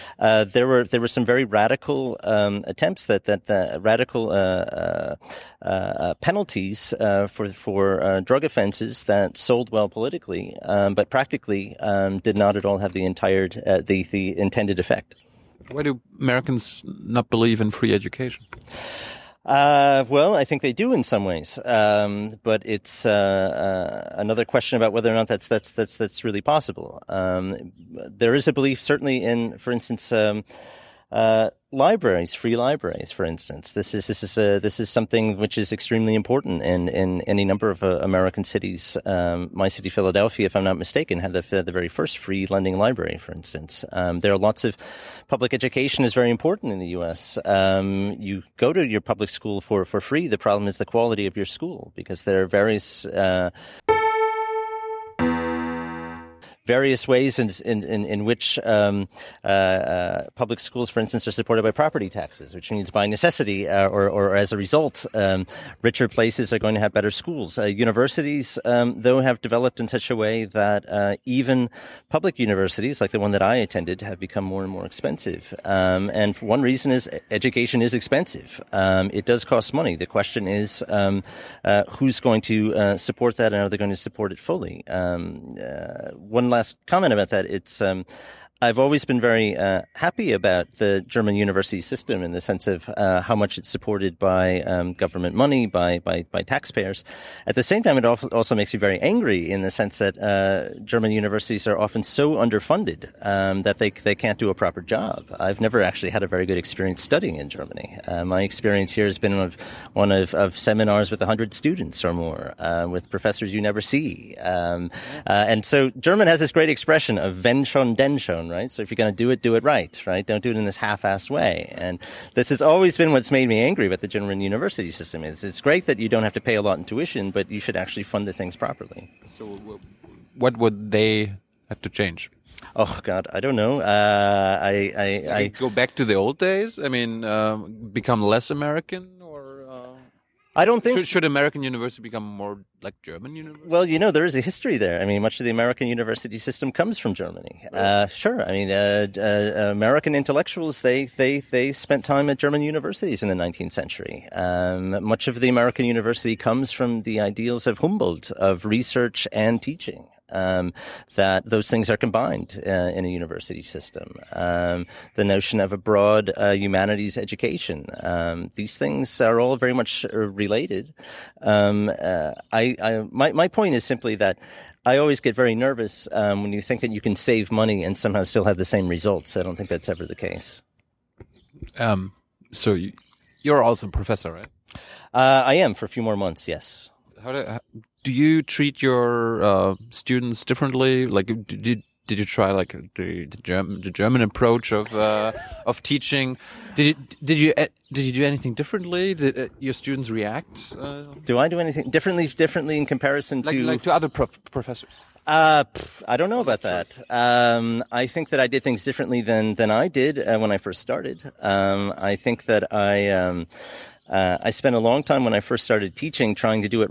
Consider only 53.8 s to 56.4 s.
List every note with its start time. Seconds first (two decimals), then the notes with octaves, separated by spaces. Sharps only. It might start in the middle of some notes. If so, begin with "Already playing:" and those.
53.89 A4
55.19 E2